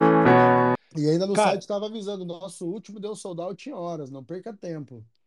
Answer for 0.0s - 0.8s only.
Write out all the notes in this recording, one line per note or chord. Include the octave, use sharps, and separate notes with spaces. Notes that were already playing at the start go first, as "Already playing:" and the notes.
Already playing: E3 A3 C#4
B2 B3 F#4 C#5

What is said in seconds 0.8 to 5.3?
E ainda no Cara- site estava avisando, nosso último deu sold out em horas, não perca tempo.